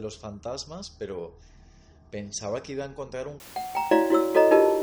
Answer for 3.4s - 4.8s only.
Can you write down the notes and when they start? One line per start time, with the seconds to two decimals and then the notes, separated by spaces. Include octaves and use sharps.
3.56 F#5
3.75 G5 A#5
3.91 E4 F#4 C#5 D5 F5 A#5
4.10 E4 F#4 C#5 E6
4.35 F#4 A4 C#5 D#5 A#5
4.51 D#4 F4 G4 A#4 D#5 A5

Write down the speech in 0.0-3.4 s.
los fantasmas, pero Pensaba que iba a encontrar un